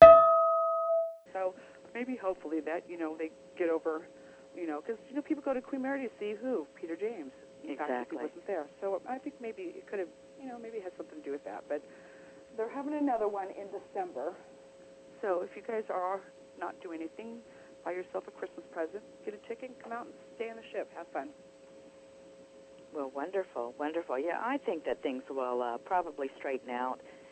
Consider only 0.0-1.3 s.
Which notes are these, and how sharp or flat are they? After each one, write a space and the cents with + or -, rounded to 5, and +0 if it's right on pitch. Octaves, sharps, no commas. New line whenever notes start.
E5 +0 D#6 +25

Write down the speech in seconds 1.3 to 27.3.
So maybe, hopefully, that you know they get over, you know, because you know people go to Queen Mary to see who Peter James. In fact, Exactly. he wasn't there. So I think maybe it could have, you know, maybe it has something to do with that. But they're having another one in December. So if you guys are not doing anything, buy yourself a Christmas present, get a ticket, come out and stay on the ship, have fun. Well, wonderful, wonderful. Yeah, I think that things will uh, probably straighten out